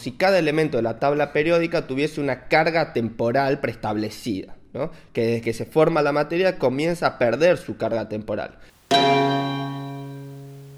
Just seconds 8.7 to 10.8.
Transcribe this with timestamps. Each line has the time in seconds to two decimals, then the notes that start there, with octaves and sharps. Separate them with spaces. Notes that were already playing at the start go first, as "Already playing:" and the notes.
8.91 C#3 G5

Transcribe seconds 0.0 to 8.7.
si cada elemento de la tabla periódica tuviese una carga temporal preestablecida, ¿no? que desde que se forma la materia comienza a perder su carga temporal.